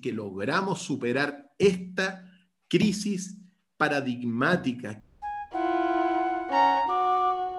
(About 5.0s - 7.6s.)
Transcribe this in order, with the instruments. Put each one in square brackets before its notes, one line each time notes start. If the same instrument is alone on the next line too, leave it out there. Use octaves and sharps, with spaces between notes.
[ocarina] G#5
[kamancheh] E4 F4 [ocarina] F#5
[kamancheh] C#4 A#5
[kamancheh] F#4 [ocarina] D6